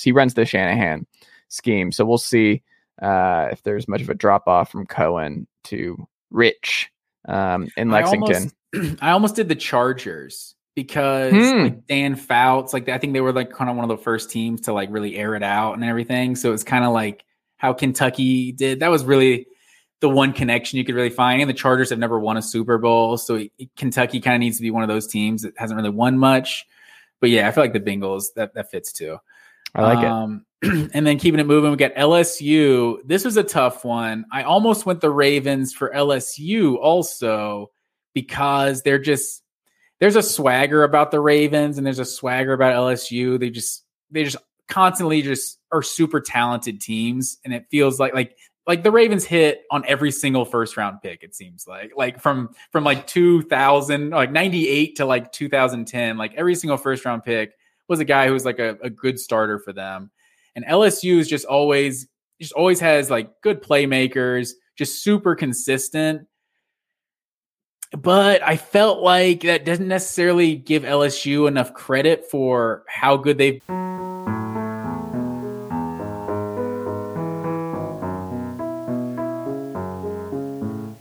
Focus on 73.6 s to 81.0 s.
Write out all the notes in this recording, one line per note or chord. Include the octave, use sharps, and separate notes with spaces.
F#3
F#3
A2
A3
E2
B2
G#3
E2
G#2
G#2
B3
G#2
E3
E3
G#1
F#2
B2
E4
B2
E4
C#3
F#2
G#3
C#3
A2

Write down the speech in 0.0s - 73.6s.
He runs the Shanahan scheme, so we'll see uh, if there's much of a drop off from Coen to Rich um, in Lexington. I almost, I almost did the Chargers because Hmm. like Dan Fouts, like I think they were like kind of one of the first teams to like really air it out and everything. So it's kind of like how Kentucky did. That was really the one connection you could really find. And the Chargers have never won a Super Bowl, so Kentucky kind of needs to be one of those teams that hasn't really won much. But yeah, I feel like the Bengals that that fits too. I like um, it. and then keeping it moving, we got LSU. This was a tough one. I almost went the Ravens for LSU also because they're just there's a swagger about the Ravens and there's a swagger about LSU. They just they just constantly just are super talented teams, and it feels like like like the Ravens hit on every single first round pick. It seems like like from from like 2000 like 98 to like 2010, like every single first round pick was a guy who was like a, a good starter for them. And LSU is just always just always has like good playmakers, just super consistent. But I felt like that doesn't necessarily give LSU enough credit for how good they've